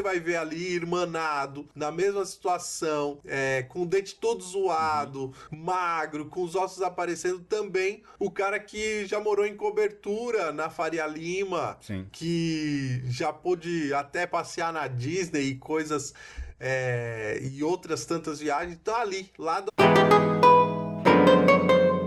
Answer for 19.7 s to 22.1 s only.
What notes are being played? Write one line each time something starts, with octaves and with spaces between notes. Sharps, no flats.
G#2 E3 G#3 B3 G4
G4
G#4
B4
F#2 D3 F3 G#3 B3 A#4
C5
C#5
C5